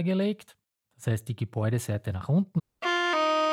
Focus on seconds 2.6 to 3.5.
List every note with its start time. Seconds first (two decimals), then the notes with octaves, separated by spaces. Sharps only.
2.83 F4
3.13 D#4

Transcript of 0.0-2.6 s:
gelegt. Das heißt, die Gebäudeseite nach unten,